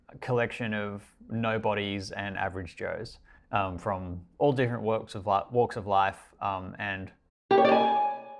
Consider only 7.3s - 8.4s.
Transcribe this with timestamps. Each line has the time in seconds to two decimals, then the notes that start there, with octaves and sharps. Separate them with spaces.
7.51 G4
7.58 C#5
7.65 D5
7.71 G#5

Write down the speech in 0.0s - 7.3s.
collection of nobodies and average Joes um, from all different walks of li- walks of life, um, and